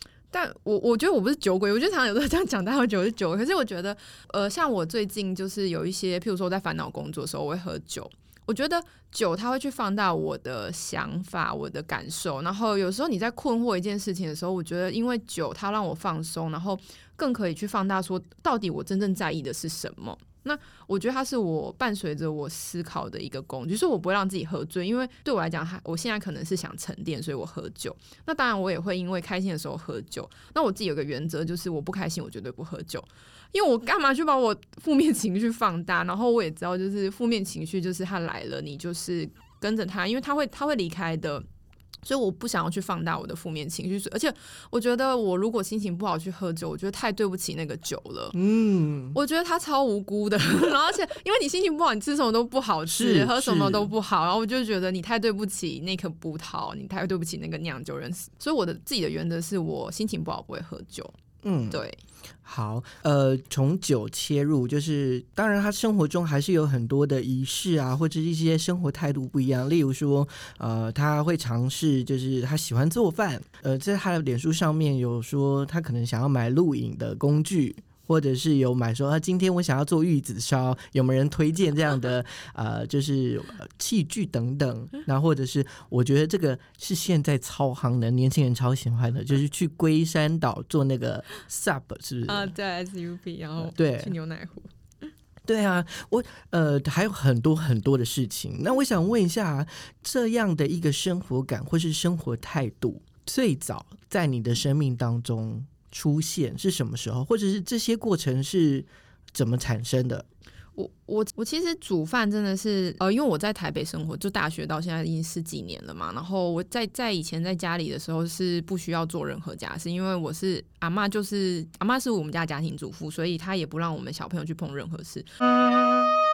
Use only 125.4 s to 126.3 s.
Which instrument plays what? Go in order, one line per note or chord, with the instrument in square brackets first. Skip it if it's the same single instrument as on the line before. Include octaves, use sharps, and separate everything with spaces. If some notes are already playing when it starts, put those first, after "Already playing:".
Already playing: [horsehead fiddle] B3 [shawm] D#5
[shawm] D#5